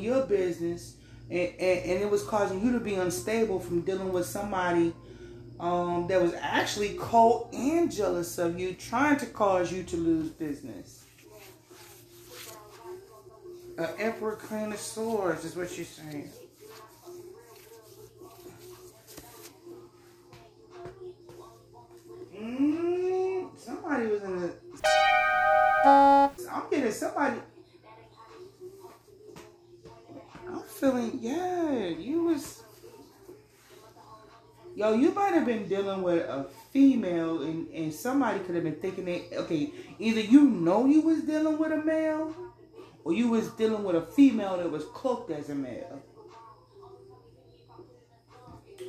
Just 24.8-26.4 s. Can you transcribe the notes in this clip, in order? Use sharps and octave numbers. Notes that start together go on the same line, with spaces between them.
D#5 F#5 G5
C#4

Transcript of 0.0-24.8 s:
your business, and, and, and it was causing you to be unstable from dealing with somebody um, that was actually cold and jealous of you, trying to cause you to lose business. An emperor queen of swords is what she's saying.